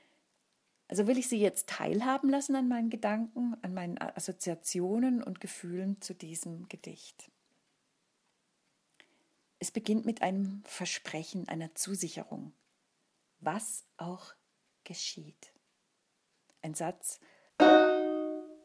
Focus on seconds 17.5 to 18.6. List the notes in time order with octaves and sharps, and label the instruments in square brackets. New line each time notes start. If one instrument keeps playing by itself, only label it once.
[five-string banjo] D#4 F#4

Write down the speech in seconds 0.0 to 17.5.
Also will ich Sie jetzt teilhaben lassen an meinen Gedanken, an meinen Assoziationen und Gefühlen zu diesem Gedicht. Es beginnt mit einem Versprechen, einer Zusicherung, was auch geschieht. Ein Satz,